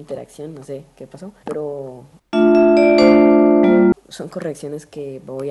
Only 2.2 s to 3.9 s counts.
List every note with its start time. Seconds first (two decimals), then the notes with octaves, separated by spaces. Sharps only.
2.33 A3 D4 F4 E5
2.55 E5
2.77 D5
2.98 A3 D4 F4 C5
3.63 G3 A#3 F4